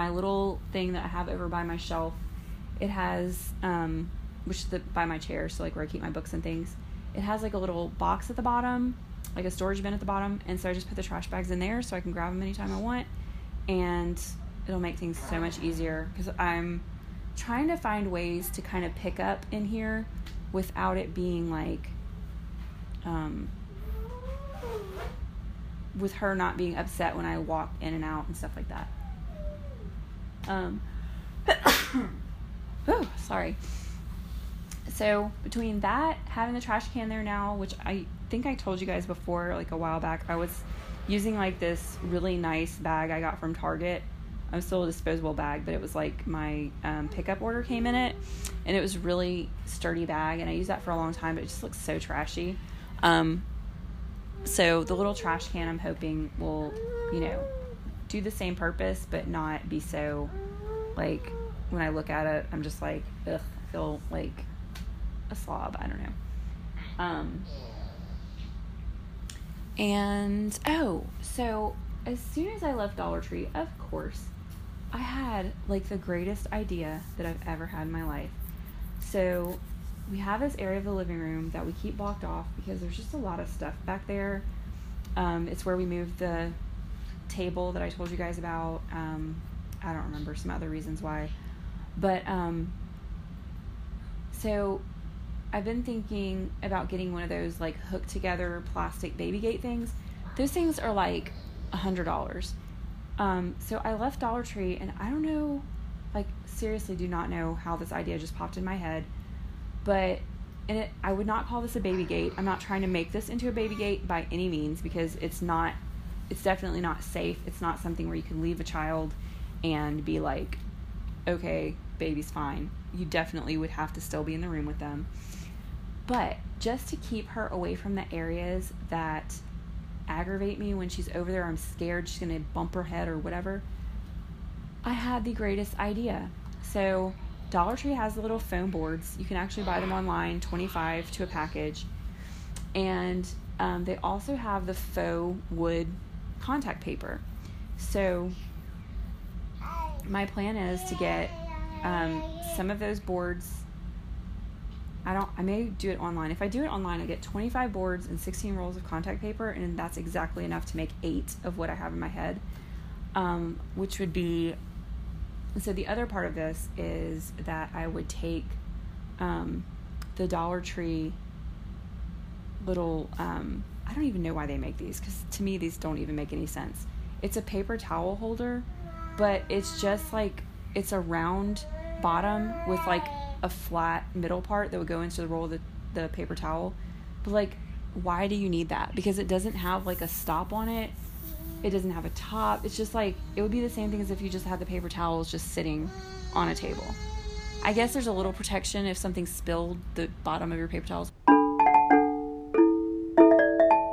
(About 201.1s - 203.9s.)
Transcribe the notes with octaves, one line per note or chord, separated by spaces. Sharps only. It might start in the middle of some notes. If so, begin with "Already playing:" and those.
D4 A4 B5
A5
F#5
A5
D4 A4 F#5
E4 A4
E4 A4 E5
E5
D5
E5
A5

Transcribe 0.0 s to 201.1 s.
my little thing that I have over by my shelf. It has, um, which is the, by my chair, so like where I keep my books and things. It has like a little box at the bottom, like a storage bin at the bottom, and so I just put the trash bags in there so I can grab them anytime I want, and it'll make things so much easier because I'm trying to find ways to kind of pick up in here without it being like um, with her not being upset when I walk in and out and stuff like that. Um, oh, sorry. So between that, having the trash can there now, which I think I told you guys before, like a while back, I was using like this really nice bag I got from Target. I was still a disposable bag, but it was like my um, pickup order came in it, and it was really sturdy bag, and I used that for a long time, but it just looks so trashy. Um, so the little trash can, I'm hoping will, you know, do the same purpose, but not be so like when I look at it, I'm just like, ugh, I feel like a slob. I don't know. Um, and oh, so as soon as I left Dollar Tree, of course, I had like the greatest idea that I've ever had in my life. So we have this area of the living room that we keep blocked off because there's just a lot of stuff back there. Um, it's where we moved the table that I told you guys about. Um, I don't remember some other reasons why, but um, so I've been thinking about getting one of those like hooked together plastic baby gate things. Those things are like a hundred dollars. Um, so I left Dollar Tree and I don't know, like seriously, do not know how this idea just popped in my head but and it, I would not call this a baby gate. I'm not trying to make this into a baby gate by any means because it's not. It's definitely not safe. It's not something where you can leave a child and be like, okay, baby's fine. You definitely would have to still be in the room with them. But just to keep her away from the areas that aggravate me when she's over there, I'm scared she's going to bump her head or whatever. I had the greatest idea. So Dollar Tree has the little foam boards. You can actually buy them online, 25 to a package. And um, they also have the faux wood contact paper. So my plan is to get um, some of those boards. I don't. I may do it online. If I do it online, I get 25 boards and 16 rolls of contact paper, and that's exactly enough to make eight of what I have in my head, um, which would be so the other part of this is that I would take um, the Dollar Tree little. Um, I don't even know why they make these because to me these don't even make any sense. It's a paper towel holder, but it's just like it's a round bottom with like a flat middle part that would go into the roll of the, the paper towel. But like, why do you need that? Because it doesn't have like a stop on it it doesn't have a top. It's just like it would be the same thing as if you just had the paper towels just sitting on a table. I guess there's a little protection if something spilled, the bottom of your paper towels